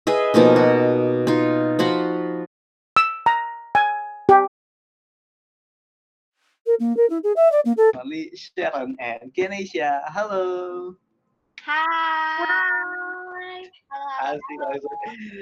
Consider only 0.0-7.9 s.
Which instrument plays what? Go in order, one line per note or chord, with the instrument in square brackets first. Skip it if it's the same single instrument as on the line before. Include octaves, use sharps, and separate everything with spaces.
[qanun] G#4 B4 D#5 E5
B2 F3 A#3 D#4
F#4
D#4 F4
F3 F4 F#4 B5
[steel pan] E6
A#5
G#5
G4
[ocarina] A#4
A#3
A#4
E4
G#4
E5
D5
A#3
A4